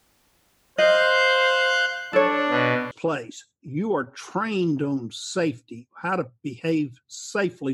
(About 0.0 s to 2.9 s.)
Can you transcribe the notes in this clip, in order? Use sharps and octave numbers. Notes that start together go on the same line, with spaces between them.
C5 D#5 F5 F#6 G6
D4 A4 C#5
B2